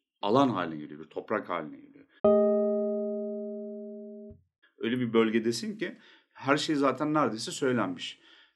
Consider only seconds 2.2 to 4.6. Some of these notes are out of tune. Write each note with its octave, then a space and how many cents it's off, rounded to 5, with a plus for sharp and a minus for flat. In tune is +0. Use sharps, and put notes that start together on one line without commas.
A3 +0 G4 +45 D#5 +5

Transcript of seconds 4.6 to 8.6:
Öyle bir bölgedesin ki her şey zaten neredeyse söylenmiş.